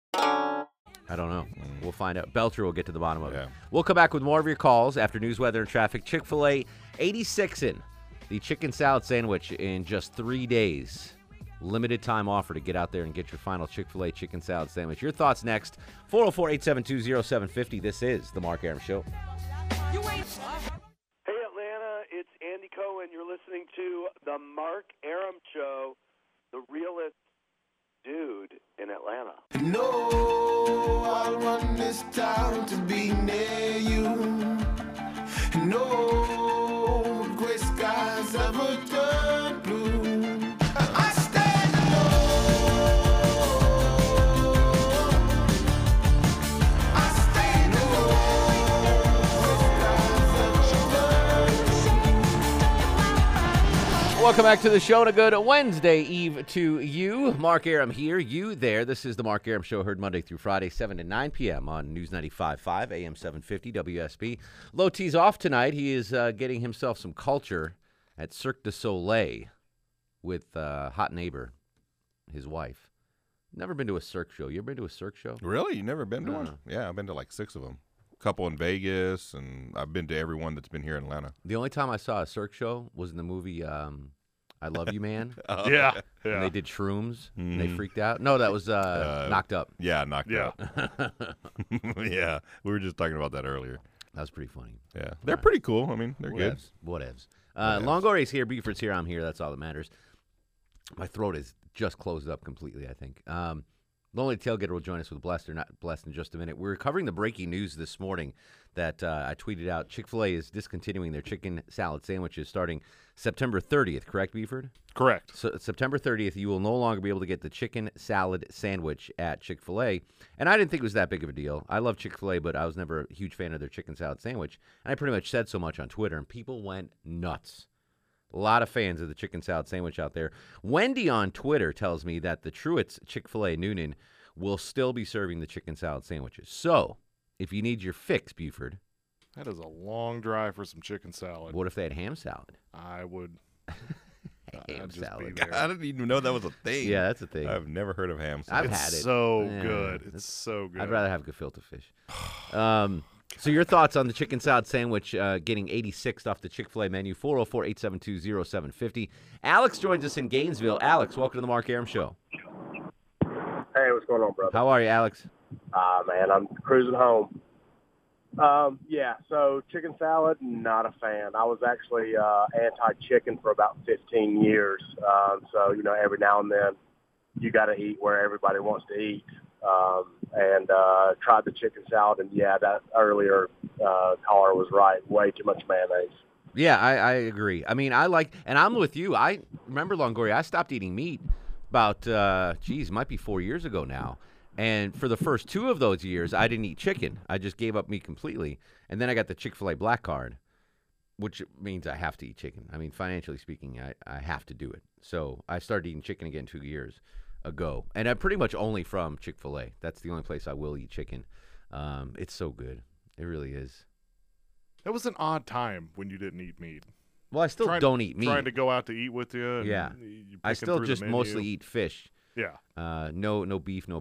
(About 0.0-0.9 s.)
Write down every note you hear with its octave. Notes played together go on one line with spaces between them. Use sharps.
D3 F#3 C#4